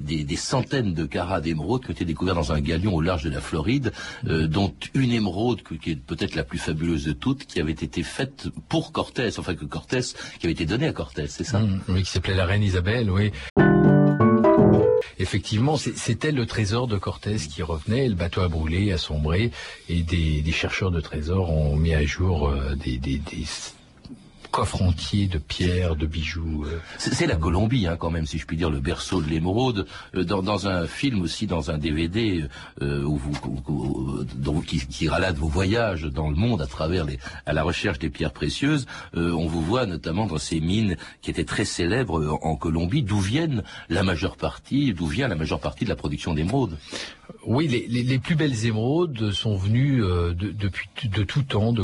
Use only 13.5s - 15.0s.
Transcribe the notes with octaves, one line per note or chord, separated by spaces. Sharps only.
C2 D#3 F4 F#6 A6
D3 G3 D4
A#2 A3 C#6
E4 G4 D#5 B5
E2 G#2 B2 E3
A4 B4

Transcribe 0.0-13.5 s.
des, des centaines de carats d'émeraudes qui ont été découverts dans un galion au large de la Floride, euh, dont une émeraude qui est peut-être la plus fabuleuse de toutes, qui avait été faite pour Cortés, enfin que Cortés, qui avait été donnée à Cortés, c'est ça? Mm, oui, qui s'appelait la reine Isabelle, oui.